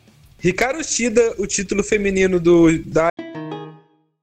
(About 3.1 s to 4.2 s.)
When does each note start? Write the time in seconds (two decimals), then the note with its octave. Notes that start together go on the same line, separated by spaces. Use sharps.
3.19 E4
3.35 D#3
3.51 G#4